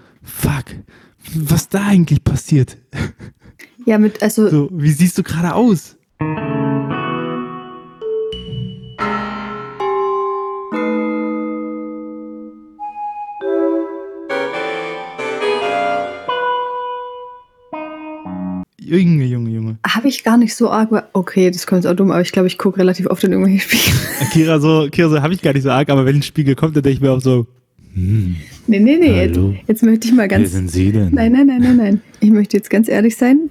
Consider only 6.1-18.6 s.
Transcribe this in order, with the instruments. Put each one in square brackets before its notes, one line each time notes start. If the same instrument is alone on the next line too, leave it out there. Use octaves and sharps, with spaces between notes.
[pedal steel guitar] D#3
C#3 A3
E3 B3 F#4
[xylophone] A4
[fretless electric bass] B1 [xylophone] F#7
[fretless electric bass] B2 D3 F#3
[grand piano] A#1 C3 G#3 E6
[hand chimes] G4 G#5 C6
A3 D#4 B4 D#6 C7
[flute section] G#5
[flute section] E4 C#5 [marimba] G4
[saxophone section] C#3 B3 G4 A#4 B4 C#5
E3 F3 B3 C4 A4 D5
C3 D4 A4
A#3 B3 D#4 G#4
F#2 B2 D4 F5
[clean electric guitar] B4
D#4
F#2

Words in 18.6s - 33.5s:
Junge, Junge, Junge. habe ich gar nicht so arg. Okay, das kommt jetzt auch dumm, aber ich glaube, ich gucke relativ oft in irgendwelche Spiegel. Kira, so, Kira, so habe ich gar nicht so arg, aber wenn ein Spiegel kommt, dann denke ich mir auch so, hm, Nee, nee, nee. Jetzt, jetzt möchte ich mal wer ganz. sind Sie denn? Nein, nein, nein, nein, nein. Ich möchte jetzt ganz ehrlich sein.